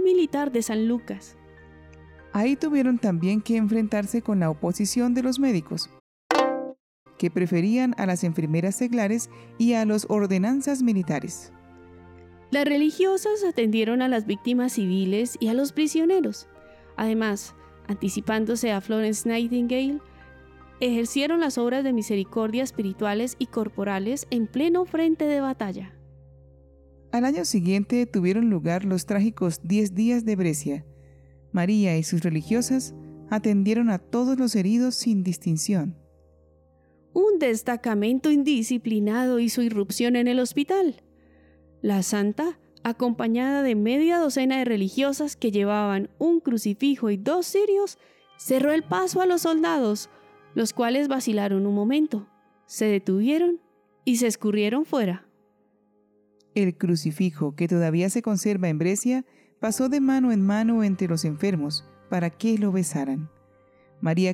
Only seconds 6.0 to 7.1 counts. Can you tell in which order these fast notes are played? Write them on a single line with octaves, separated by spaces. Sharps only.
E3 D4 C4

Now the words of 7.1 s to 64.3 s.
que preferían a las enfermeras seglares y a los ordenanzas militares. Las religiosas atendieron a las víctimas civiles y a los prisioneros. Además, anticipándose a Florence Nightingale, ejercieron las obras de misericordia espirituales y corporales en pleno frente de batalla. Al año siguiente tuvieron lugar los trágicos Diez días de Brescia. María y sus religiosas atendieron a todos los heridos sin distinción. Un destacamento indisciplinado hizo irrupción en el hospital. La santa, acompañada de media docena de religiosas que llevaban un crucifijo y dos cirios, cerró el paso a los soldados, los cuales vacilaron un momento, se detuvieron y se escurrieron fuera. El crucifijo, que todavía se conserva en Brescia, pasó de mano en mano entre los enfermos para que lo besaran. María